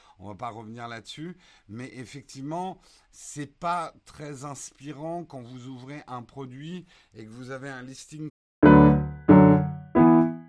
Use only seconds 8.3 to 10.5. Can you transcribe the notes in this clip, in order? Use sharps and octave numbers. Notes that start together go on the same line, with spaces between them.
D2 D3 F#3 D4 B4
F#2 D3 F#3
E3 B3 E4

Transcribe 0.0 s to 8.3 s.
on va pas revenir là-dessus, mais effectivement, c'est pas très inspirant quand vous ouvrez un produit et que vous avez un listing